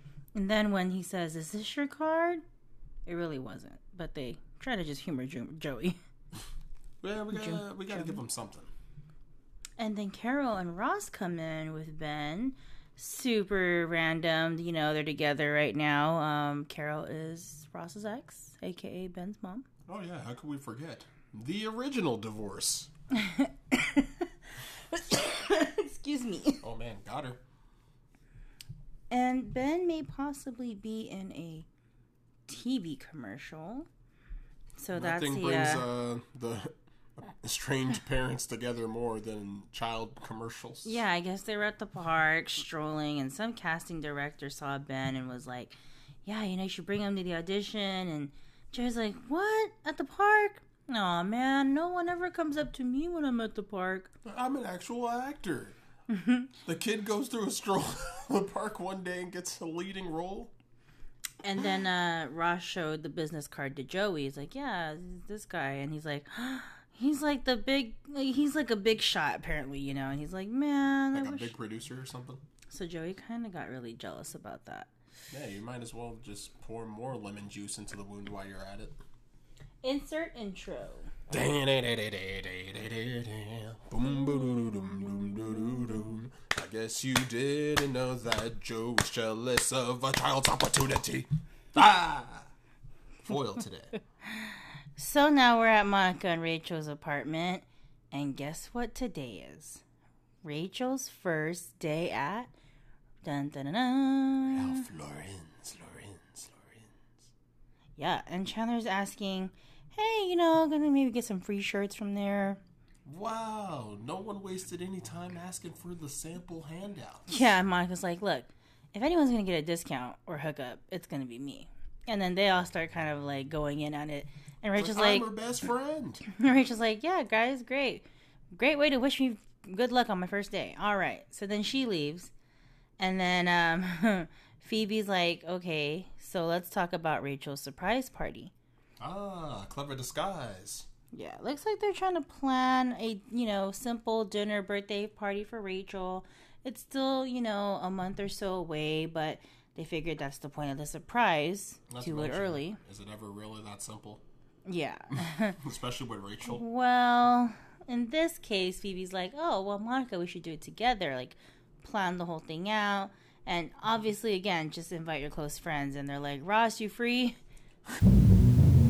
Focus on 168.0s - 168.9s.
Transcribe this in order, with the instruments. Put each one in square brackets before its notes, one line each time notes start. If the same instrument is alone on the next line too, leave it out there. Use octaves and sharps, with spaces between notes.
[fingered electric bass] G#1 B2 F#3 G#3
A#1 A#2 D3
G#1 D#2 G#2 F#3
B2
F2 A2 C#3 E3
C3 A#3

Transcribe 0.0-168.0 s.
and then when he says, Is this your card? It really wasn't, but they try to just humor jo- Joey. Well, we gotta, we gotta give them something. And then Carol and Ross come in with Ben. Super random. You know, they're together right now. Um, Carol is Ross's ex, aka Ben's mom. Oh yeah, how could we forget? The original divorce. Excuse me. Oh man, got her. And Ben may possibly be in a TV commercial. So that's Nothing the. brings uh, uh, the estranged parents together more than child commercials. Yeah, I guess they were at the park strolling, and some casting director saw Ben and was like, "Yeah, you know, you should bring him to the audition." And Joe's like, "What? At the park? Aw, man, no one ever comes up to me when I'm at the park." I'm an actual actor. the kid goes through a stroll in the park one day and gets a leading role. And then uh, Ross showed the business card to Joey. He's like, "Yeah, this guy," and he's like. He's like the big. He's like a big shot, apparently, you know. And he's like, "Man, Like a wish." big producer or something. So Joey kind of got really jealous about that. Yeah, you might as well just pour more lemon juice into the wound while you're at it. Insert intro. I guess you didn't know that Joe was jealous of a child's opportunity. Ah! Foil today. So now we're at Monica and Rachel's apartment, and guess what today is? Rachel's first day at dun dun dun dun. Ralph Lauren's, Lauren's, Lauren's. Yeah, and Chandler's asking, "Hey, you know, gonna maybe get some free shirts from there." Wow, no one wasted any time asking for the sample handout. Yeah, and Monica's like, "Look, if anyone's gonna get a discount or hookup, it's gonna be me." And then they all start kind of like going in on it, and Rachel's like, I'm her best friend. Rachel's like, yeah, guys, great. Great way to wish me good luck on my first day. All right. So then she leaves. And then um, Phoebe's like, okay, so let's talk about Rachel's surprise party. Ah, clever disguise. Yeah, looks like they're trying to plan a, you know, simple dinner birthday party for Rachel. It's still, you know, a month or so away, but they figured that's the point of the surprise. To do it early. Is it ever really that simple? Yeah. Especially with Rachel. Well, in this case, Phoebe's like, oh, well, Monica, we should do it together. Like, plan the whole thing out. And obviously, again, just invite your close friends. And they're like, Ross, you free?